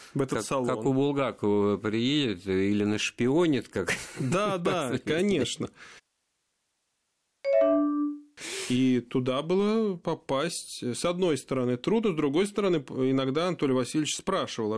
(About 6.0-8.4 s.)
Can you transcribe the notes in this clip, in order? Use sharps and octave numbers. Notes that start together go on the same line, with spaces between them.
C#5
E5
D4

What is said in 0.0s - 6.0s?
в этот как, салон. Как у Булгакова приедет или нашпионит, как... Да, да, конечно.